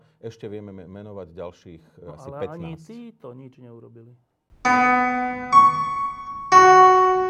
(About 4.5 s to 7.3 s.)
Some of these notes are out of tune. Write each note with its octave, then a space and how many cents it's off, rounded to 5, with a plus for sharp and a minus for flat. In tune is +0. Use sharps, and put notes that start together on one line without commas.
B3 +20
C#6 +5
F#4 +5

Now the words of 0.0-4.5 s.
ešte vieme menovať ďalších no, asi ale 15. ani tí to nič neurobili.